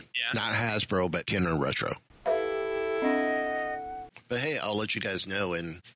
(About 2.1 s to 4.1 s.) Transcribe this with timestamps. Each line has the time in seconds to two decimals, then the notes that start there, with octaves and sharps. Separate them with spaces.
2.26 E4 G4 A4 B4 E5 F5
3.02 C4 D4 D#5 F#5